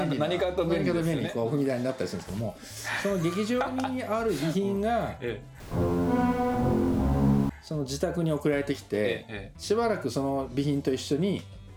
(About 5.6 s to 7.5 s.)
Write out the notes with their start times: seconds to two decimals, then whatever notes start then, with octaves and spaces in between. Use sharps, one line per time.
5.70 F2
6.08 B3
6.56 F1
6.96 C#2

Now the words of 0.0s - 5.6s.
なんか何かと便利ですよ何かと便利にねこう踏み台になったりするんですけども、その劇場にある備品が、 え